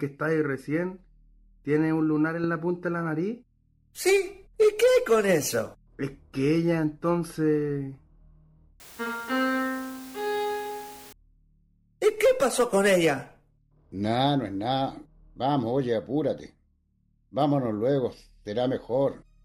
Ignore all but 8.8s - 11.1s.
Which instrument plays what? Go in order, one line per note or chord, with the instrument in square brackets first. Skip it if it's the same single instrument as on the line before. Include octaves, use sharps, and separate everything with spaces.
[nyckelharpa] A#3
C4
G#4